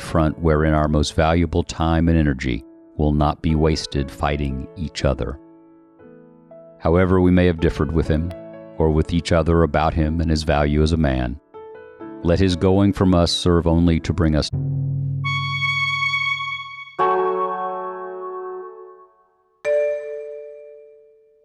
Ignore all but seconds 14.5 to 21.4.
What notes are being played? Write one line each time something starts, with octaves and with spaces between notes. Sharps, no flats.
G2 C#3 C4
C#6
F#3 A3 G#5
A4 D5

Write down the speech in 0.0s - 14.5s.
front wherein our most valuable time and energy will not be wasted fighting each other. However, we may have differed with him, or with each other about him and his value as a man, let his going from us serve only to bring us